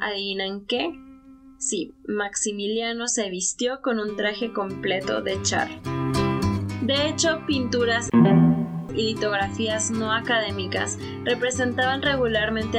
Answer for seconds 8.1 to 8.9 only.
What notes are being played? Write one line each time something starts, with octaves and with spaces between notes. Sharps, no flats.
A#2
E2
G3
E2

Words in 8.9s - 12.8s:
y litografías no académicas representaban regularmente